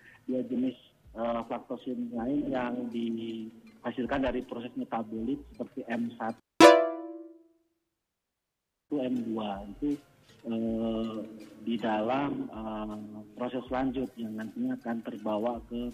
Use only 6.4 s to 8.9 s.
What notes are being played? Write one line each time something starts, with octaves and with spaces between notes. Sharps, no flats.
E4 F4 B4 D5